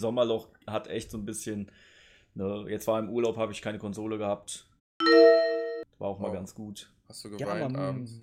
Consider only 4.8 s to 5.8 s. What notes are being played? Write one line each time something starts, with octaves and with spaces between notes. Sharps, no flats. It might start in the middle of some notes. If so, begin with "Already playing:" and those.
E4
A#4
E5